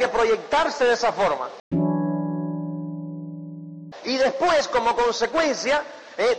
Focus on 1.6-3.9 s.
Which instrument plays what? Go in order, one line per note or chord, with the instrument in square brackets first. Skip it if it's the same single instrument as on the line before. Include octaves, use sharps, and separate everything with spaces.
[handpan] E3 F#3 C#4 D4 E4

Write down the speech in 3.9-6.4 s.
Y después, como consecuencia, eh,